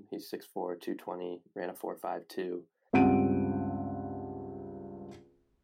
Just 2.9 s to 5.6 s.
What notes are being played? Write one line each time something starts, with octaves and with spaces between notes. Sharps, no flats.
C#2 G2 C4 F#5 D7 D#7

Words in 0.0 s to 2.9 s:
He's 6'4", 220, ran a 4.52.